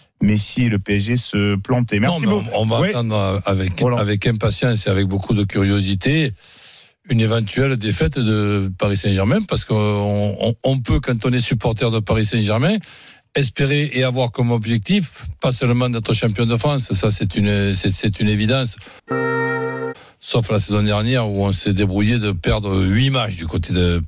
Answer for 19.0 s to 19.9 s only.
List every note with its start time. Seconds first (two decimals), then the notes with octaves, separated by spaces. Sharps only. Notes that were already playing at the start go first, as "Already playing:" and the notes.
19.11 C3 A#4 E6